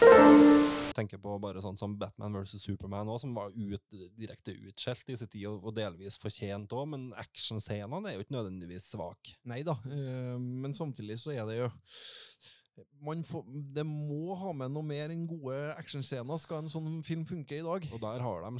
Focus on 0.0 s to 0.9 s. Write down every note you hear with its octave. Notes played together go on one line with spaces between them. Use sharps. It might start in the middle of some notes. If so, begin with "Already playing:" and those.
A#4
C5
A4
D4